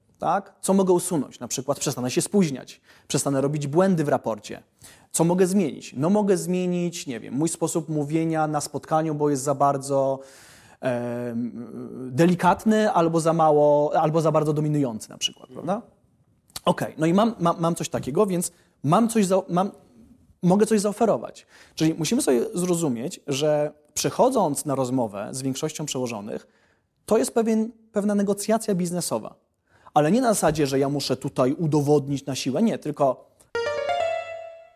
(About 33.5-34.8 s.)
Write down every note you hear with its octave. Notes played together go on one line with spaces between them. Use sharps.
A#4
D5
C#5
F5
E5